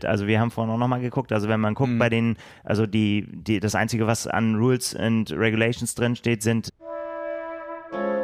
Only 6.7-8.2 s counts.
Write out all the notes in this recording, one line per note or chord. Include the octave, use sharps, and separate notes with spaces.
E4 D5
F3 G#3 C#4 A4 C#5